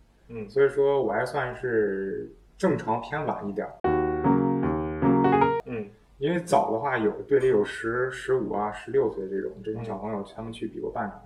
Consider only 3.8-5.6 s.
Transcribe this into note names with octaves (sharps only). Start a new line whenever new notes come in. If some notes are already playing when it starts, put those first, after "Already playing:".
D#2 F#4
C#3 F#3 A#3
D#2
C#3 F#3 A#3
F#4
G#4
A#4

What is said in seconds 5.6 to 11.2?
嗯因为早的话有队里有十十五啊、十六岁这种这种小朋友，他们去比过半程。